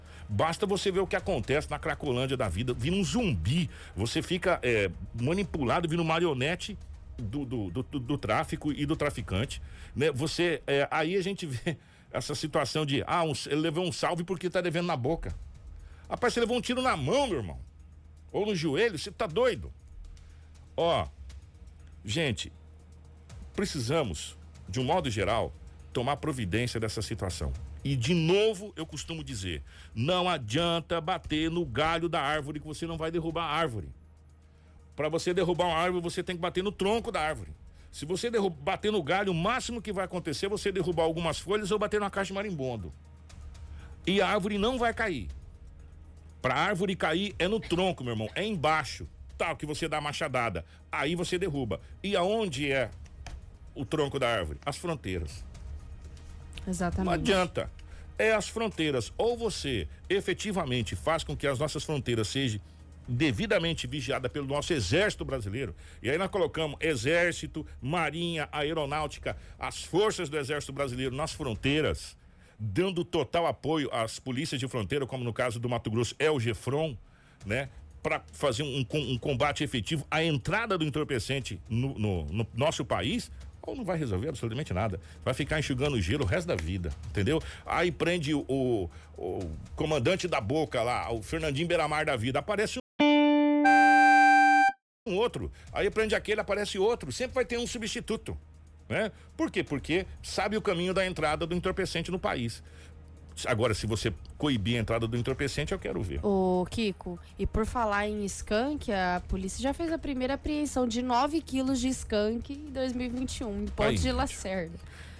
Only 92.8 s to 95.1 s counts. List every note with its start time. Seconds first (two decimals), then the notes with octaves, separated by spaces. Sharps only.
93.00 D4
93.65 G5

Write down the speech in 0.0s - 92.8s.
Basta você ver o que acontece na Cracolândia da vida, vira um zumbi, você fica é, manipulado, vira um marionete do, do, do, do, tráfico e do traficante, né? Você, é, aí a gente vê essa situação de, ah, um, ele levou um salve porque tá devendo na boca. Rapaz, você levou um tiro na mão, meu irmão, ou no joelho, você tá doido. Ó, gente, precisamos, de um modo geral, tomar providência dessa situação. E de novo eu costumo dizer: não adianta bater no galho da árvore que você não vai derrubar a árvore. Para você derrubar uma árvore, você tem que bater no tronco da árvore. Se você bater no galho, o máximo que vai acontecer é você derrubar algumas folhas ou bater na caixa de marimbondo. E a árvore não vai cair. Para a árvore cair é no tronco, meu irmão, é embaixo. Tal que você dá machadada. Aí você derruba. E aonde é o tronco da árvore? As fronteiras. Exatamente. Não adianta. É as fronteiras. Ou você efetivamente faz com que as nossas fronteiras sejam devidamente vigiada pelo nosso exército brasileiro. E aí nós colocamos exército, marinha, aeronáutica, as forças do exército brasileiro nas fronteiras, dando total apoio às polícias de fronteira, como no caso do Mato Grosso é o Gefron, né? Para fazer um, um, combate efetivo à entrada do entorpecente no, no, no nosso país, ou não vai resolver absolutamente nada. Vai ficar enxugando gelo o resto da vida, entendeu? Aí prende o, o, o, comandante da boca lá, o Fernandinho Beiramar da vida, aparece